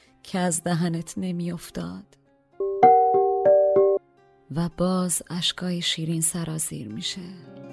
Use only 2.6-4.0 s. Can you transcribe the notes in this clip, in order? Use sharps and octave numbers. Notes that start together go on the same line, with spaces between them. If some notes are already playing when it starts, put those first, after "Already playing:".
Already playing: G4 D5
A#4 F#5
G4
D5
G4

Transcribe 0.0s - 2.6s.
که از دهنت نمیافتاد؟